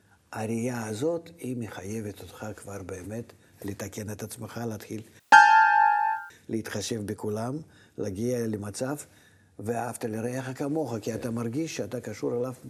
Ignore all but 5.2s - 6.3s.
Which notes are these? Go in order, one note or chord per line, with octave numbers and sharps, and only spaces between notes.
G#5 A5 F6 G6